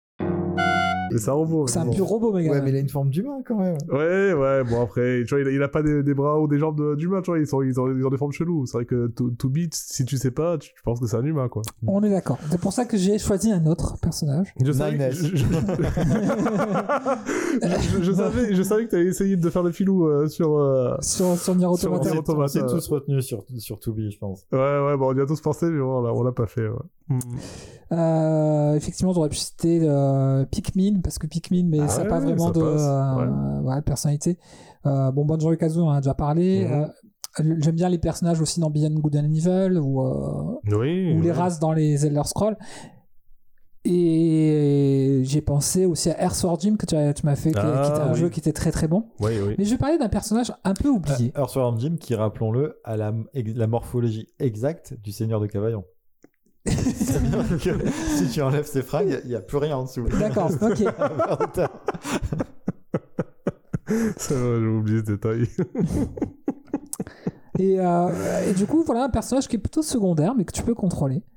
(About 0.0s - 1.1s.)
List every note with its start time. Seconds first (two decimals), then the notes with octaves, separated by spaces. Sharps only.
0.20 C2 F#2 D#3 F3
0.58 F5 F#5 F#6